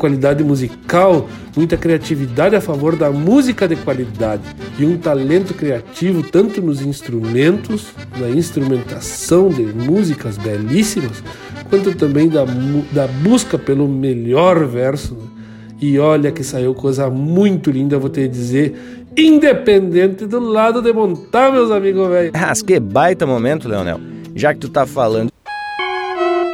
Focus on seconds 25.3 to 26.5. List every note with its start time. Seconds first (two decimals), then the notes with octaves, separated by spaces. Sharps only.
25.46 G#5
25.79 F#4 F#5 C6
26.17 F4 E5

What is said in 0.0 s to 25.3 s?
qualidade musical, muita criatividade a favor da música de qualidade e um talento criativo tanto nos instrumentos, na instrumentação de músicas belíssimas, quanto também da, da busca pelo melhor verso. Né? E olha que saiu coisa muito linda, vou te dizer, independente do lado de montar, meus amigos velho. Mas que baita momento, Leonel. Já que tu tá falando